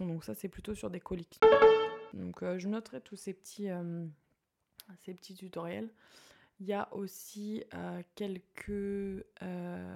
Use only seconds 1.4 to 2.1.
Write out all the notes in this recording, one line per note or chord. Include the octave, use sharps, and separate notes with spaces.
A4
C#5
A4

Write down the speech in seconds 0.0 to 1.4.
Donc ça, c'est plutôt sur des coliques.